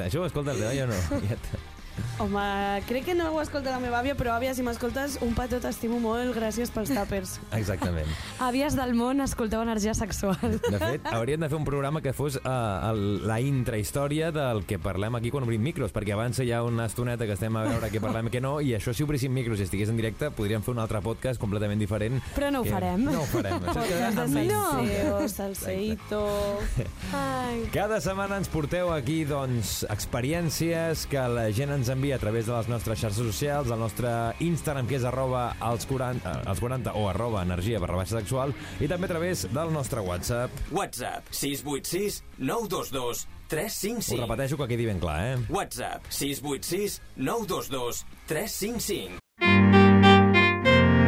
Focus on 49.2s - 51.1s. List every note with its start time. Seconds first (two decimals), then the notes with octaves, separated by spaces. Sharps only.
49.42 G2 G3 A#3 F4
49.72 G4
50.02 G4
50.34 F4
50.65 F2 C3 A#3 C5